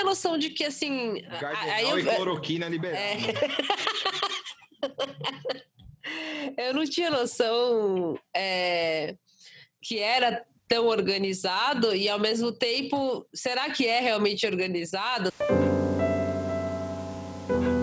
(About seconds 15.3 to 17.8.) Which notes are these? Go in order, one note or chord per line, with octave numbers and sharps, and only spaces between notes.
D5
F#2 D3 G3 B3 C5
E5
E5
E2 B2 G3 B4
B4